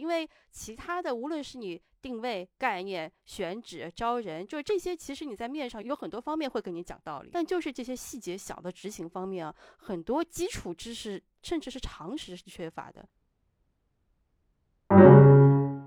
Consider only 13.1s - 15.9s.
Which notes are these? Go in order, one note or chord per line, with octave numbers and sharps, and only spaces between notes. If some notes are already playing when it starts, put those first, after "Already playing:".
G2
F#3
C#3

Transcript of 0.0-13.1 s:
因为其他的，无论是你。定位概念、选址、招人，就是这些。其实你在面上有很多方面会跟你讲道理，但就是这些细节小的执行方面啊，很多基础知识甚至是常识是缺乏的。